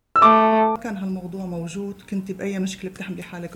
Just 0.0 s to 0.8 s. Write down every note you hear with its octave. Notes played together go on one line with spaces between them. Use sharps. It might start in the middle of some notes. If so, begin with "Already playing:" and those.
E6
A3 D6